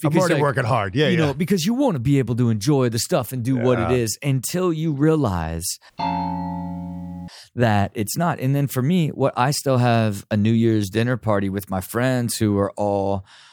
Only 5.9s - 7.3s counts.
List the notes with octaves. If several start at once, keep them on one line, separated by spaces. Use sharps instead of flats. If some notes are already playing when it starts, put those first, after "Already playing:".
F2 C#4 F5 A5 A#5